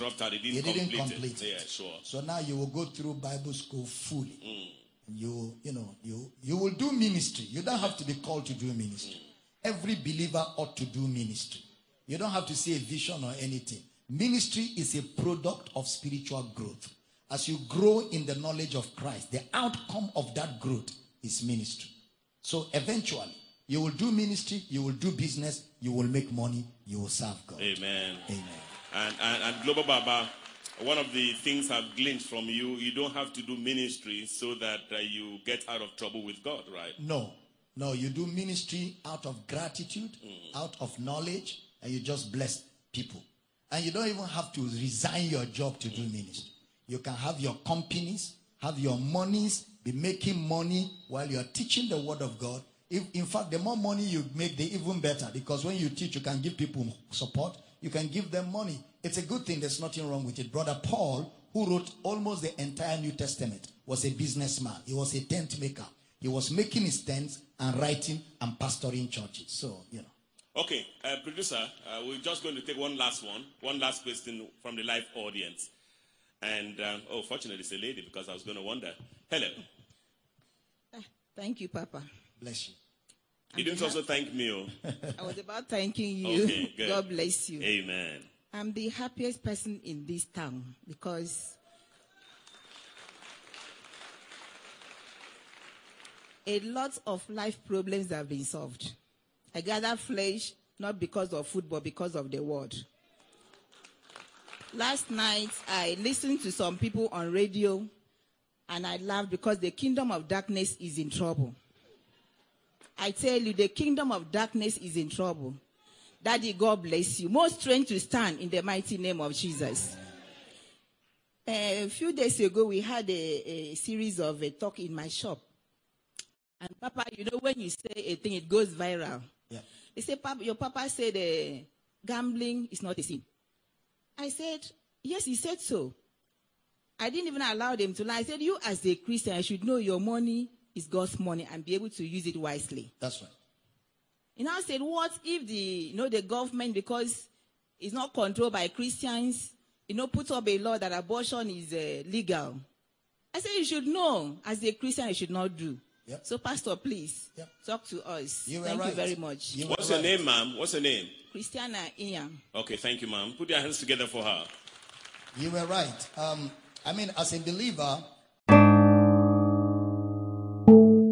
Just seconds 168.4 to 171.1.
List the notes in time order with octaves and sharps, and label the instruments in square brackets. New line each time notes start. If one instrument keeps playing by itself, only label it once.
[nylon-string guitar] G#2 D4
[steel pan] A3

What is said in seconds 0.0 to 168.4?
dropped out. He didn't, He didn't complete, complete it. it. Yeah, sure. So now you will go through Bible school fully. Mm. You, you know, you you will do ministry. You don't have to be called to do ministry. Every believer ought to do ministry. You don't have to see a vision or anything. Ministry is a product of spiritual growth. As you grow in the knowledge of Christ, the outcome of that growth is ministry. So eventually, you will do ministry, you will do business, you will make money, you will serve God. Amen. Amen. And, and, and Global Baba, one of the things I've gleaned from you, you don't have to do ministry so that uh, you get out of trouble with God, right? No, no, you do ministry out of gratitude, out of knowledge, and you just bless people. And you don't even have to resign your job to do ministry. You can have your companies, have your monies, be making money while you're teaching the word of God. If, in fact, the more money you make, the even better. Because when you teach, you can give people support, you can give them money. It's a good thing, there's nothing wrong with it. Brother Paul, who wrote almost the entire New Testament, was a businessman. He was a tent maker. He was making his tents and writing and pastoring churches. So, you know. Okay, uh, producer, uh, we're just going to take one last one, one last question from the live audience. And, um, oh, fortunately, it's a lady because I was going to wonder. Hello. Uh, Thank you, Papa. Bless you. You didn't also thank me. Oh. I was about thanking you. Okay, good. God bless you. Amen. I'm the happiest person in this town because a lot of life problems have been solved. I gather flesh not because of food, but because of the word. Last night, I listened to some people on radio and I laughed because the kingdom of darkness is in trouble. I tell you, the kingdom of darkness is in trouble. Daddy, God bless you. More strength to stand in the mighty name of Jesus. a few days ago, we had a, a series of a talk in my shop. And Papa, you know, when you say a thing, it goes viral. Yeah. They say, Papa, your Papa said uh, gambling is not a sin. I said, yes, he said so. I didn't even allow them to lie. I said, you as a Christian, should know your money is God's money and be able to use it wisely. That's right. And I said, what if the, you know, the government, because it's not controlled by Christians, you know, put up a law that abortion is uh, legal. I said, you should know, as a Christian, you should not do. Yep. So, Pastor, please Yep. talk to us. You were Thank you very much. You What's your right. name, ma'am? What's your name? Christiana Ian. Okay, thank you, ma'am. Put your hands together for her. You were right. Um, I mean, as a believer,